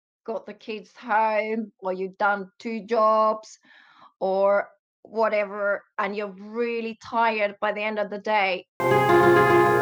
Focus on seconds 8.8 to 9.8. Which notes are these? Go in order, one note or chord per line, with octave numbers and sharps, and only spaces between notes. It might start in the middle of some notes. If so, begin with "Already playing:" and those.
Already playing: C3 F3 G#3 C5
G#4
F4
F4
G#4
F4
A#2